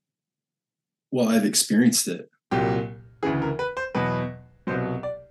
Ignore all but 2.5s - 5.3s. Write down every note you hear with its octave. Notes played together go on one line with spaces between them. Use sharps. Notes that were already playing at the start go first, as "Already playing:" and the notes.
C2 A#2 F#3 G4
D2 C#3 E3 G#4
A#4
B4
C5
E2 B2 F#3 B4
C2 B2 F#3 C5
D5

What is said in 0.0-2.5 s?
Well, I've experienced it,